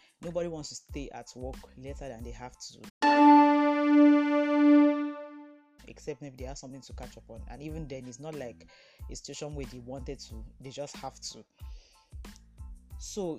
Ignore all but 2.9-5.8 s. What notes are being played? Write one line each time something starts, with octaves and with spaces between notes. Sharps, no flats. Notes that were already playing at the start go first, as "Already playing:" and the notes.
D4 A5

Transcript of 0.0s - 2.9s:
Nobody wants to stay at work later than they have to